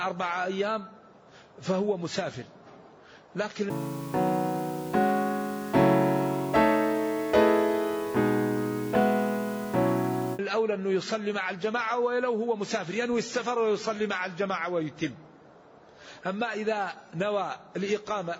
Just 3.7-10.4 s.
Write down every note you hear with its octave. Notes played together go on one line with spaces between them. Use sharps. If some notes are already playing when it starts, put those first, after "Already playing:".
Already playing: C#3 E3 A3
D#3 F#3 B3
G#3 C#4 F#4
C#3 F#3 A3 E4
A3 D#4 A4 C#5 E5
A3 E4 G#4 B4 D#5
B2 G#3 D#4 G#4
G#3 B3 F#4 B4 E5
B2 F#3 C#4 E4